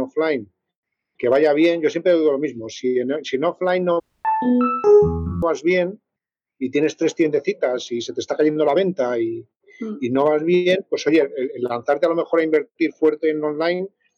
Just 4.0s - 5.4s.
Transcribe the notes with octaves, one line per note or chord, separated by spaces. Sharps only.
A5
B3
E6
G#4
E2
F2